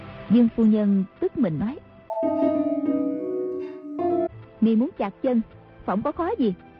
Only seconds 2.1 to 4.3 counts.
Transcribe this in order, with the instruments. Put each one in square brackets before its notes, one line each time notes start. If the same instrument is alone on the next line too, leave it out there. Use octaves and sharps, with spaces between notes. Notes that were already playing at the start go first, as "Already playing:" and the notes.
Already playing: [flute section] E5 A5
[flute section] C#4 [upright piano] D#4
[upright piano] D#4
[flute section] C#4 [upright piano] D4
[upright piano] D#4 [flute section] B4
[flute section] F#4
D4
D4
[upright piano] F4
[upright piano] E4 [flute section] A#4